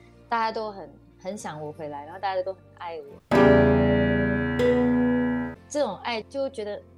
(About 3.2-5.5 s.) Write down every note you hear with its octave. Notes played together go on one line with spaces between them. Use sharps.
E2 C#3 G3 G4
B3